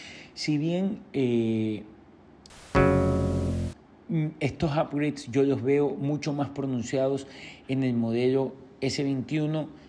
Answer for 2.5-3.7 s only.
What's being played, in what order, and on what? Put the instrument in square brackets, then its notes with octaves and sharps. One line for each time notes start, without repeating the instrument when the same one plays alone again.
[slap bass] F1 F2 [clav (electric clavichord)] C#3 F#3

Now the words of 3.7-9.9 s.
estos upgrades yo los veo mucho más pronunciados en el modelo S21